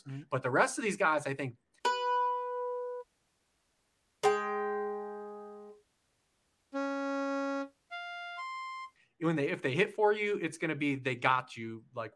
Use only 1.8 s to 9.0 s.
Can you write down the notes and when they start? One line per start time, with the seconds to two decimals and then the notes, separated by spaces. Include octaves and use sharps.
1.85 B4
4.23 G#3 G5
6.74 C#4
7.91 F5
8.37 C6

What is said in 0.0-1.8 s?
Mm-hmm. But the rest of these guys, I think,